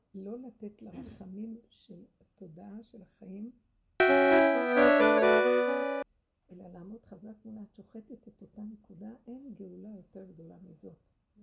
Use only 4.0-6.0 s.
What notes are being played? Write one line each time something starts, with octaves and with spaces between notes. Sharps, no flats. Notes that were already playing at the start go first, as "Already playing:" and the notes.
Already playing: F#4 E5 G5
C#4
E4
B3
D4 C#5 E5
A3 B4 D5
C#5
F#4 B4 D5
B3
C#4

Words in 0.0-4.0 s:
לא לתת לרחמים של התודעה של החיים,